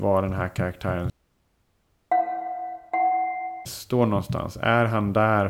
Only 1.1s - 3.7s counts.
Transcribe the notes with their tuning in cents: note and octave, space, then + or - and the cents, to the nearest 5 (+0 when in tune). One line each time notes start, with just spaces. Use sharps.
F#5 -30
F#5 +0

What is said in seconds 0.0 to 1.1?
var den här karaktären